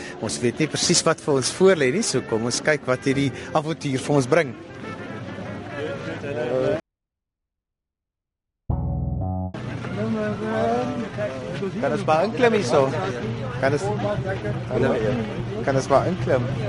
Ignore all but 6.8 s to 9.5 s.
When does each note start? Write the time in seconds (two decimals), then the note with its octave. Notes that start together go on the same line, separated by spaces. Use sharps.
8.69 B1 E2 D3 F#3
9.21 F#2